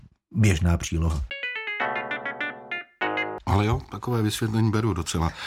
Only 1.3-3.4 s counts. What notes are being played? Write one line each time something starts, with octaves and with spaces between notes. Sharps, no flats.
C#5
B4
A4
G#4
C#2 B2 A3 F#4
F4
D4
C#4
D4
F4
G#1 G#2 G#3 F#4
G#4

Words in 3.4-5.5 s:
Ale jo, takové vysvětlení beru docela.